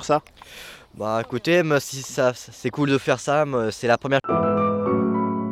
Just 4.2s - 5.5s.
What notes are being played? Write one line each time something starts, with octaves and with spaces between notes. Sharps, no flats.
E6
G#2 E3 B3 E4 D6
E6
D6
A2 F#3 C#4 C#6
B5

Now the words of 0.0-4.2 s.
ça? Bah écoutez, si ça, c'est cool de faire ça, c'est la première